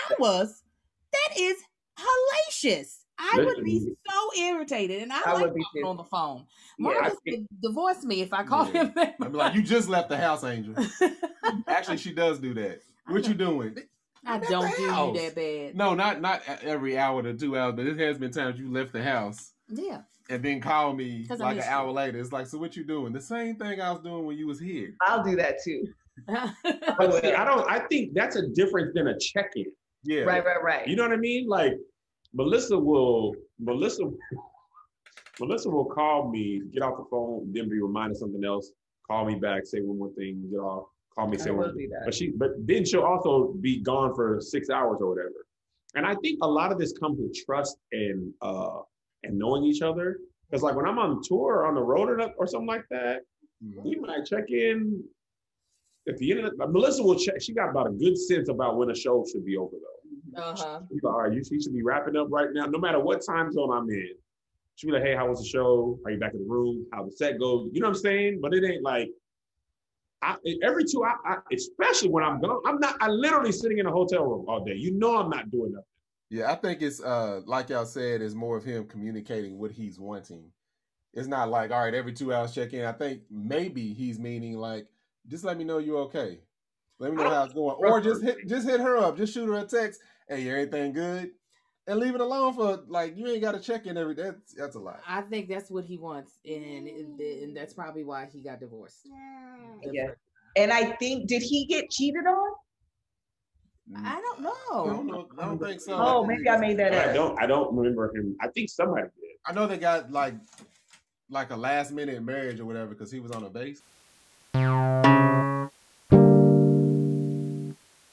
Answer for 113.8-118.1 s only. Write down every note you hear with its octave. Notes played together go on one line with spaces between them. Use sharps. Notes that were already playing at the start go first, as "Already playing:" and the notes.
C3
C#3
D3 G3 G#3 A#3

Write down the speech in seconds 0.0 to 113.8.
hours that is hellacious i would be so irritated and i, I like would be talking on the phone marcus think- would divorce me if i called Yeah. him that. I'd be like, "You just left the house, Angel." Actually, she does do that. What you doing? i I'm don't the do you that bad No, not not every hour to two hours, but it has been times you left the house yeah and then call me like an hour you. later. It's like, so what you doing? The same thing I was doing when you was here. I'll do that too. But see, I don't. I think that's a difference than a check-in. Yeah, Right, right, right. You know what I mean? Like Melissa will. Melissa. Melissa will call me, get off the phone, then be reminded of something else. Call me back, say one more thing, get off. Call me, say I one. more thing. But she, but then she'll also be gone for six hours or whatever. And I think a lot of this comes with trust and uh and knowing each other. Because like when I'm on tour or on the road or, or something like that, Mhm. we might check in at the end of the, Melissa will check. She got about a good sense about when a show should be over though. Uh-huh She's like, all right, you, you should be wrapping up right now, no matter what time zone I'm in. She'll be like, hey, how was the show? Are you back in the room? How the set goes? You know what I'm saying? But it ain't like I, every two, I, I, especially when I'm gone, I'm not. I literally sitting in a hotel room all day. You know, I'm not doing nothing. Yeah, I think it's uh like y'all said, it's more of him communicating what he's wanting. It's not like, all right, every two hours check in. I think maybe he's meaning like, just let me know you're okay. Let me know how it's going. Or just hit just hit her up. Just shoot her a text. Hey, everything good? And leave it alone for like you ain't gotta check in every day. That's that's a lot. I think that's what he wants, and and mm. that's probably why he got divorced. The Yeah. And I think, did he get cheated on? I don't I know. don't know. I don't think so. Oh, maybe I made that up. I don't. I don't remember him. I think somebody did. I know they got like like a last minute marriage or whatever because he was on a base.